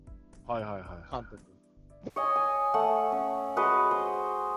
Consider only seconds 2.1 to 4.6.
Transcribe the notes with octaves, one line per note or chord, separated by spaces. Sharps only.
C#5 D#5 G#5
G#5
A3 F#5
C#4
G#3 F#4 B4 D#5
C5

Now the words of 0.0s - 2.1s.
はいはいは監督。